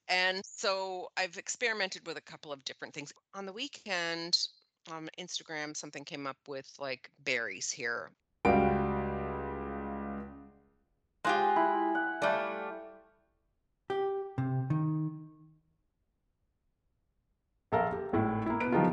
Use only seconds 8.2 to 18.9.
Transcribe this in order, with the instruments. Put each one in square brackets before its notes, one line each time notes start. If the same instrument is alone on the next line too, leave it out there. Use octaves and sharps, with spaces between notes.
[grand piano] C#2 G3 F#4 F5 G5 D7
[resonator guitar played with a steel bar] G#3 F4 G4 [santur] C5 F#5 G#5
[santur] E4 B5
F#5
[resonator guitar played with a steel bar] G3 A3 [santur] D5 F5 G5
[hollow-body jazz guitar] G4
C3
D#3
[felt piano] A#1 A4 A#4 F5
G4
G#1 A2 E4
A#3 E4
B2 B4 D7
D#3 F3 G3 B3 D#4 F4